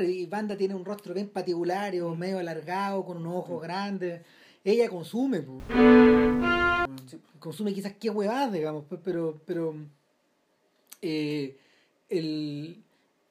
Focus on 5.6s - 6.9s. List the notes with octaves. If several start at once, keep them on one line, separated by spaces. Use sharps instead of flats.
D3 B3
F4